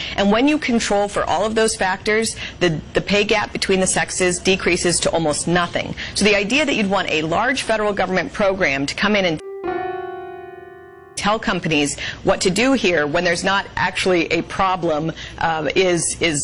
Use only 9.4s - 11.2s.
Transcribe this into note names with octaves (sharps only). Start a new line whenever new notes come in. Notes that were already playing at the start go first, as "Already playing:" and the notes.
Already playing: G4
F4
F#4